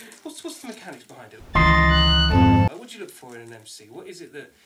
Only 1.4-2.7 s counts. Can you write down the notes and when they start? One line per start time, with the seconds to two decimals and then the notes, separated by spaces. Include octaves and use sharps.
1.55 C#2 D#3 E3 D#5 C6 A6
1.92 F#6
2.31 F2 G#2 D#3 A4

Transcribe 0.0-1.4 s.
what's what's the mechanics behind it?